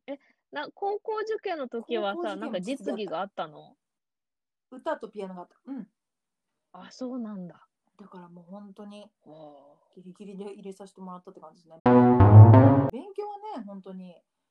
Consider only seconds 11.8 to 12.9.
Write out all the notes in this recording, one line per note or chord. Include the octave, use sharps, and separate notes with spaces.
B2
G2
G#2
A2
A#2
C3
C#3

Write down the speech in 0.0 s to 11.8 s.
え、な、高校受験の時はさ、なんか実技があったの？歌とピアノがあった。うん。あ、そうなんだ。だからもう本当におギリギリで入れさせてもらったって感じですね。